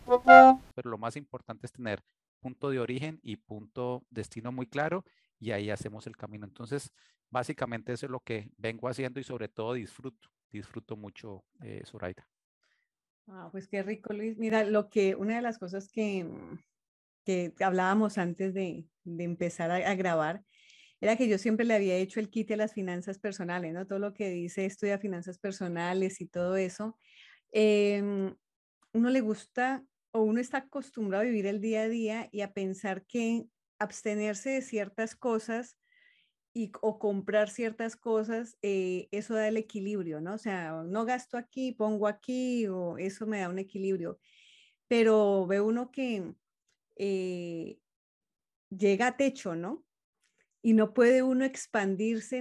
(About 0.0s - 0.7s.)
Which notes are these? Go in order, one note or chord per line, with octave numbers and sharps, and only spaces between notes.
B3
C4 F5